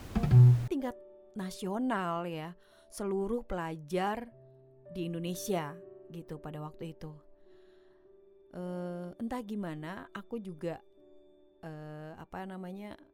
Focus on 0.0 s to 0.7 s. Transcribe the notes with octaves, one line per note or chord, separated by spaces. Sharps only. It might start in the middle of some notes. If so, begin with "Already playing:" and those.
A#3
D3
B2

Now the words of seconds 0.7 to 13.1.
tingkat nasional ya, seluruh pelajar di Indonesia gitu pada waktu itu. Uh, entah gimana, aku juga uh, apa namanya?